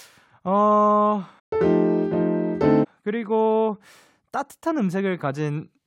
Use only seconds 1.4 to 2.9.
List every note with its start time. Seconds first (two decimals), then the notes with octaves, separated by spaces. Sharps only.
1.52 A4
1.61 F3 A3 D#4 G4
2.11 F3 A3 D#4
2.61 D3 A3 C4 D#4 A4